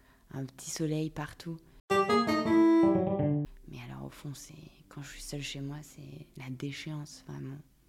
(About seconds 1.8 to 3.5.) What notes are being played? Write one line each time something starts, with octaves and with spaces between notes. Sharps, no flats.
G3 G4
A#3 G#4
A3 D#4
A3 E4
G3
F#3
G3
D3